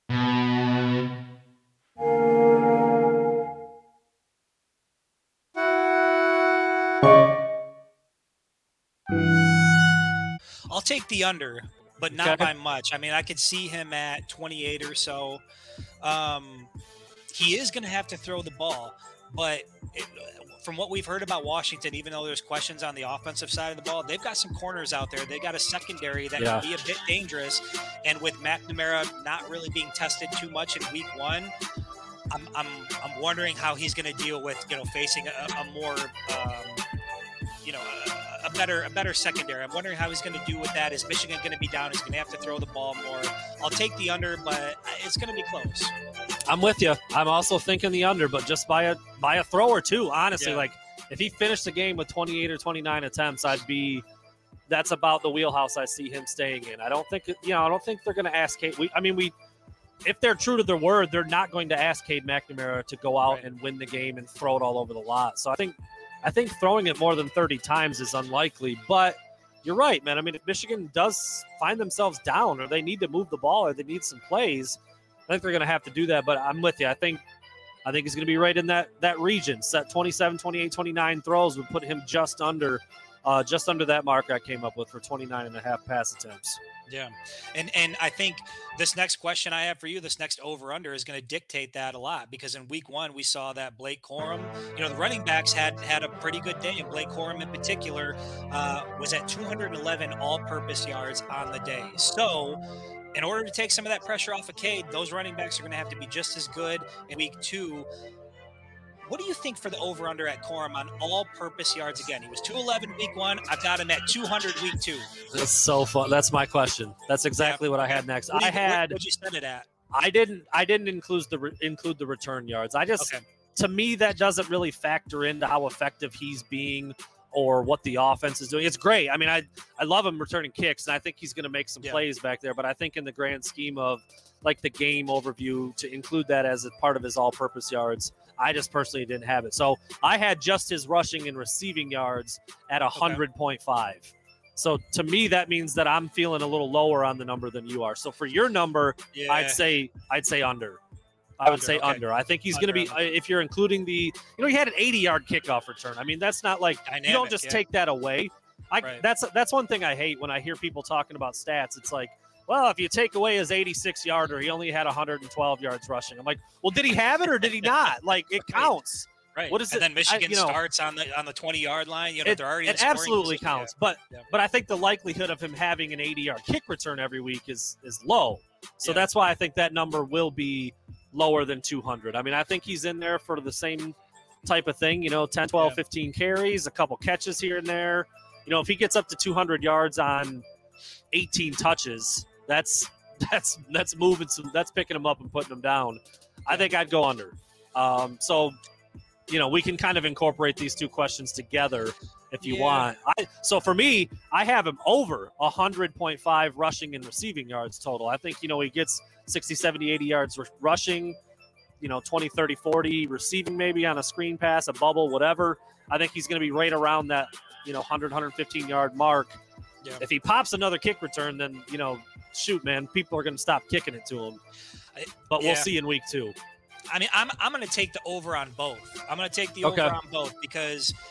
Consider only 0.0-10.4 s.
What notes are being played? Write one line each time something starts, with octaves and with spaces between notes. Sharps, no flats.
B2
E2 D3 A#3 A#4 F5 G#5
E4 F#4 F#5
C#3 D5 D#5 C#6
G2 E3 F#5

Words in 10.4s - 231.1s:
I'll take the under, but not Okay. by much. I mean, I could see him at 28 or so. Um, he is going to have to throw the ball, but it, from what we've heard about Washington, even though there's questions on the offensive side of the ball, they've got some corners out there. They got a secondary that Yeah. can be a bit dangerous. And with McNamara not really being tested too much in week one, I'm, I'm, I'm wondering how he's going to deal with you know facing a, a more um, you know a, a better a better secondary. I'm wondering how he's going to do with that. Is Michigan going to be down? He's going to have to throw the ball more. I'll take the under, but it's going to be close. I'm with you. I'm also thinking the under, but just by a by a throw or two. Honestly, Yeah. like if he finished the game with 28 or 29 attempts, I'd be. That's about the wheelhouse I see him staying in. I don't think you know. I don't think they're going to ask Cade. We, I mean, we. If they're true to their word, they're not going to ask Cade McNamara to go out Right. and win the game and throw it all over the lot. So I think, I think throwing it more than 30 times is unlikely. But you're right, man. I mean, if Michigan does find themselves down, or they need to move the ball, or they need some plays, I think they're going to have to do that. But I'm with you. I think I think he's going to be right in that that region. Set 27, 28, 29 throws would put him just under uh, just under that mark I came up with for 29 and a half pass attempts. Yeah, and and I think this next question I have for you, this next over under, is going to dictate that a lot because in week one we saw that Blake Corum, you know, the running backs had had a pretty good day, and Blake Corum in particular uh, was at 211 all-purpose yards on the day. So. In order to take some of that pressure off of Cade, those running backs are going to have to be just as good in week two. What do you think for the over under at Corum on all purpose yards again? He was 211 week one. I've got him at 200 week two. That's so fun. That's my question. That's exactly what I had next. What do I had What'd you set it at? I didn't I didn't include the re- include the return yards. I just Okay. to me that doesn't really factor into how effective he's being or what the offense is doing. It's great. I mean, I I love him returning kicks, and I think he's going to make some Yeah. plays back there. But I think in the grand scheme of like the game overview to include that as a part of his all-purpose yards, I just personally didn't have it. So I had just his rushing and receiving yards at 100.5. So to me, that means that I'm feeling a little lower on the number than you are. So for your number, Yeah. I'd say I'd say under. I would Under, say okay. under. I think he's going to be Under, if you're including the you know he had an 80 yard kickoff return. I mean that's not like you don't just yeah. take that away. I Right. that's that's one thing I hate when I hear people talking about stats. It's like, well, if you take away his 86 yarder, he only had 112 yards rushing. I'm like, well, did he have it or did he not? Like it counts. right. what is and it- then Michigan I- you know- starts on the on the 20 yard line. You know, It, they're already it absolutely position. counts. But Yeah. but I think the likelihood of him having an 80 yard kick return every week is is low. So Yeah. that's why I think that number will be lower than 200. I mean, I think he's in there for the same type of thing, you know, 10, 12, Yeah. 15 carries, a couple catches here and there. You know, if he gets up to 200 yards on 18 touches, that's that's that's moving some that's picking them up and putting them down. I think I'd go under. Um, so you know, we can kind of incorporate these two questions together if you Yeah. want. I, so for me, I have him over 100.5 rushing and receiving yards total. I think, you know, he gets 60, 70, 80 yards rushing, you know, 20, 30, 40 receiving maybe on a screen pass, a bubble, whatever. I think he's going to be right around that, you know, 100, 115 yard mark. Yeah. If he pops another kick return, then, you know, shoot, man, people are going to stop kicking it to him. But we'll see in week two. I mean, I'm I'm going to take the over on both. I'm going to take the Okay. over on both because